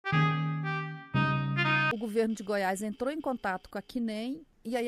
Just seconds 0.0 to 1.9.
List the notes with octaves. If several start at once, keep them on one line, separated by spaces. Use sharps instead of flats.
G4
D#3 A#3 C#4 G#4
G4
C#3 G3 C#4 D#4
F4
D#4